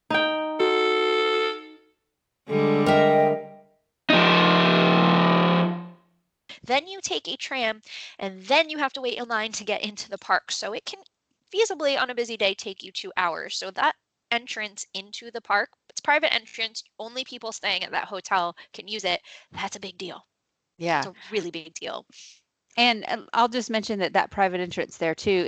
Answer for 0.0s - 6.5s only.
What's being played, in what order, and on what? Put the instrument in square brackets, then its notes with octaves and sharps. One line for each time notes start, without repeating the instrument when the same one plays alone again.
[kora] D#4 G5
[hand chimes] F#4 [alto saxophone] A4
[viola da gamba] D3 G3 G#3 [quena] A4
[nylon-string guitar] A#4 E5 [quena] D#5 [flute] G5
[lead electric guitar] F3 D#4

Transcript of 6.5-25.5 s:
Then you take a tram and then you have to wait in line to get into the park. So it can feasibly on a busy day take you two hours. So that entrance into the park it's private entrance only people staying at that hotel can use it. That's a big deal. Yeah. it's a really big deal. And I'll just mention that that private entrance there too.